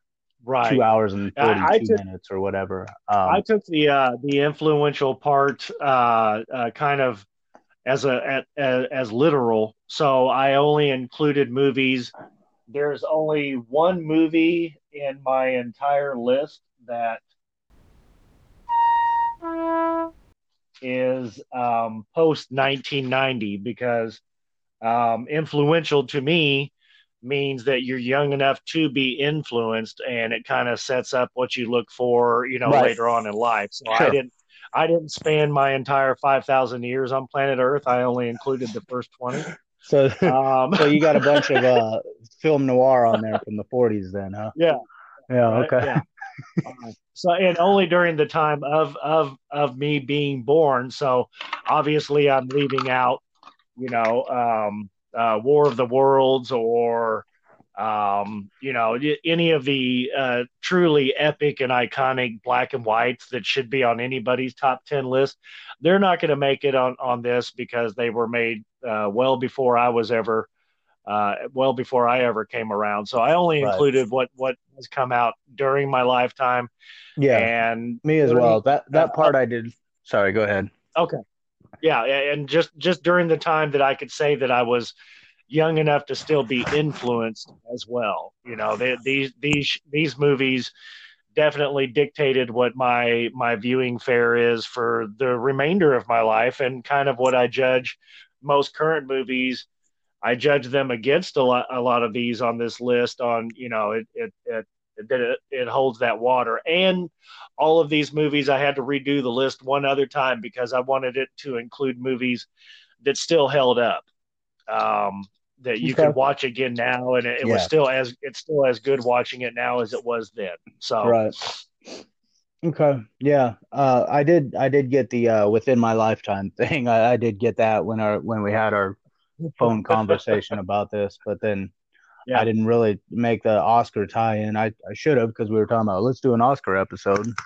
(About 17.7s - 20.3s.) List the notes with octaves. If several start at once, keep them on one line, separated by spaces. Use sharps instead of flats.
A#5
E4